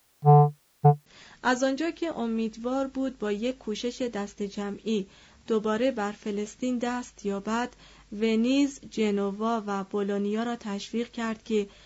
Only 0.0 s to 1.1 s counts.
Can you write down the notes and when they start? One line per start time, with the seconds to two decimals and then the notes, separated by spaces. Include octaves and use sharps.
0.25 D3
0.85 D3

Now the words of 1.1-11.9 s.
از آنجا که امیدوار بود با یک کوشش دست جمعی دوباره بر فلسطین دست یابد ونیز، جنوا و بولونیا را تشویق کرد که